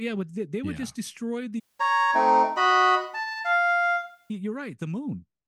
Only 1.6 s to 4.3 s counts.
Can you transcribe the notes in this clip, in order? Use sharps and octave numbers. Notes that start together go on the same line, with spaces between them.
C#5 A#5
A3 C4 D#4
F#4 D#5 B5
A5
F5